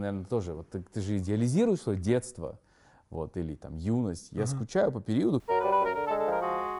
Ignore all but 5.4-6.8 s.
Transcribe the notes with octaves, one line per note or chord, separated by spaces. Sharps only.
F#2 A#4
B4
G3
B4
F#2 A#4
D3 A#4
A4
G#3
A4
F3 A#4
G#3 F#4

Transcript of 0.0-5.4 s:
наверное, тоже... Вот ты, ты же идеализируешь свое детство, вот, или там юность. Я Ага. скучаю по периоду,